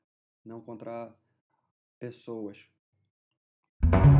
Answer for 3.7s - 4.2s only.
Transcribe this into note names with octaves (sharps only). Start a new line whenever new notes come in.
E2
F#2
C#3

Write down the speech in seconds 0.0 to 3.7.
não contra pessoas.